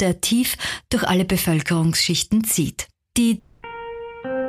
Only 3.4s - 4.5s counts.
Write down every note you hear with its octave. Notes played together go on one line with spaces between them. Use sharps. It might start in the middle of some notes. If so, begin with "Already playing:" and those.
A#4
C4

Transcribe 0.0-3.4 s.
der tief durch alle Bevölkerungsschichten zieht. Die